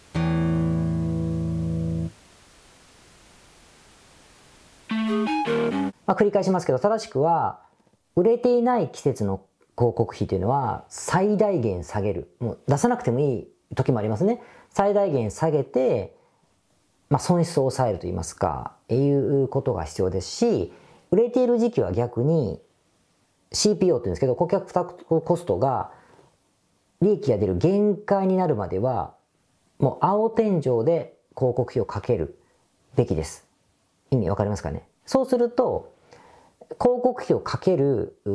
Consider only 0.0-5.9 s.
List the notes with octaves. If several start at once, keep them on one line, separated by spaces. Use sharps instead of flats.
E2 A2 E3
A3
G#4
D#4 G#5
D#2 A#2 A#4
G2 C#4